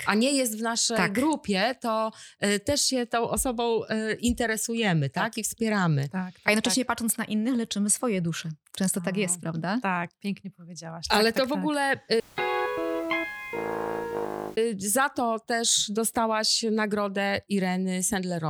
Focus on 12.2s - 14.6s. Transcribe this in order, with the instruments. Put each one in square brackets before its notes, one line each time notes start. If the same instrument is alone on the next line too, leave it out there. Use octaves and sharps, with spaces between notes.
[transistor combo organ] F#4 G#5 [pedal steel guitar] G#4 B4 C#5
[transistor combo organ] E4
[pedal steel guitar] G#5 C6
[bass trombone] A1 [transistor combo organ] A#4
[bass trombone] G#1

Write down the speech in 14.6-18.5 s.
za to też dostałaś nagrodę Ireny